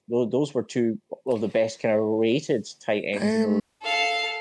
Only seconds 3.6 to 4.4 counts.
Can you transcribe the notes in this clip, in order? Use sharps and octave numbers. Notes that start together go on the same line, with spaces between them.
A4 F5